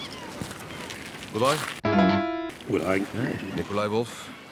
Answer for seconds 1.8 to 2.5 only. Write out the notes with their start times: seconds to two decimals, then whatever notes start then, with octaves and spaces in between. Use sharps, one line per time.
1.85 G#2 E4
1.92 G2 F4
1.98 F#2 E4
2.09 G2